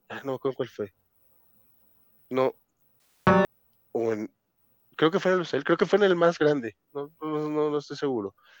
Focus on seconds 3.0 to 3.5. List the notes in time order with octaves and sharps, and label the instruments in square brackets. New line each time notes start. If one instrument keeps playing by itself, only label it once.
[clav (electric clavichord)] F#3 [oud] G3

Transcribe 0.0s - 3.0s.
Ah, no me cuál fue. No.